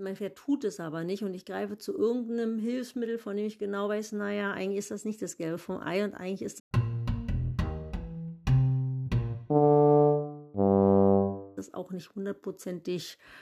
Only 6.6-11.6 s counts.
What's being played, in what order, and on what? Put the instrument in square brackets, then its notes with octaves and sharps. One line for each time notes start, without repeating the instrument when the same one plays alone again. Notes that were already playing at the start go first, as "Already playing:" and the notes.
[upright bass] A#2
A#3
E1
D#2
E3
C3
A#2
[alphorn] D3
G2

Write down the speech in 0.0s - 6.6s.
mein Pferd tut es aber nicht und ich greife zu irgendeinem Hilfsmittel, von dem ich genau weiß, naja, eigentlich ist das nicht das Gelbe vom Ei und eigentlich ist